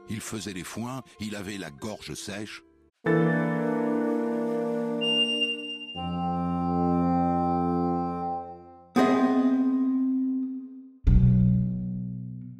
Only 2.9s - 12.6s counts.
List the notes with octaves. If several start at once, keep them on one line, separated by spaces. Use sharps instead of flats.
E3 A#3 D4 A4 A6
F7
F2 C4
B3 C4 G#4 D#5 E5
B2 F#3